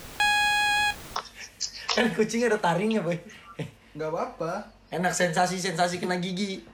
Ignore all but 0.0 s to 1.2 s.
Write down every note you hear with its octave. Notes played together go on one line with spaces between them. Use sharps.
G#5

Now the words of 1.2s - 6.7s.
kan kucing ada taringnya boy. Gak apa-apa. Enak sensasi-sensasi kena gigi.